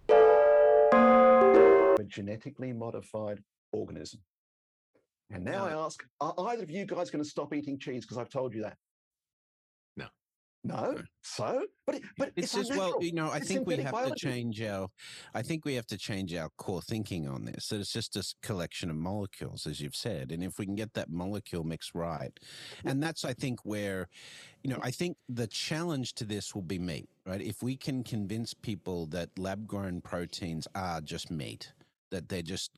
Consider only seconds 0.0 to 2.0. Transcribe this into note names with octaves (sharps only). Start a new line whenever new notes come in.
A4 B4 D5 F5 G#5
A#3 C5 F#5 C6 D#6 G#6
G4
E4 G4 A#4 C#5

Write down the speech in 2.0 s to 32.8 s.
a genetically modified organism. And now I ask, are either of you guys going to stop eating cheese because I've told you that? No. No. No. So, but it, but It's it's, just well, you know, I It's think we have biology. to change our. I think we have to change our core thinking on this. That it's just a collection of molecules, as you've said, and if we can get that molecule mix right, and that's I think where, you know, I think the challenge to this will be meat, right? If we can convince people that lab grown proteins are just meat, that they're just